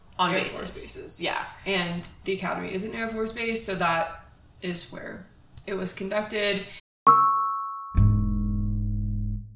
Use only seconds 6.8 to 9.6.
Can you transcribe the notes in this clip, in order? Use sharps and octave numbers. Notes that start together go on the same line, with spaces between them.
C#6 E6
E1 G#2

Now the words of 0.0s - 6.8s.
On Air bases. Force bases. Yeah. and the academy is an air force base so that is where it was conducted